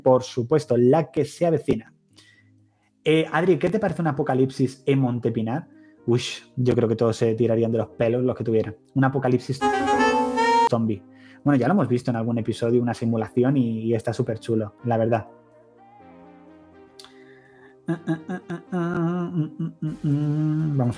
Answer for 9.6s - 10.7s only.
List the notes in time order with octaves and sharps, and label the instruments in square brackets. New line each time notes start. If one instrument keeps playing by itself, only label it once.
[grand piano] C4 [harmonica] G#4
[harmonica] G4
[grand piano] C#4
[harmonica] G#4
[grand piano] B3
[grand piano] C4 [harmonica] A4
[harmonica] A#4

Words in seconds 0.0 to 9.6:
por supuesto, la que se avecina. Eh, Adri, ¿qué te parece un apocalipsis en Montepinar? Uy, yo creo que todos se tirarían de los pelos los que tuvieran. Un apocalipsis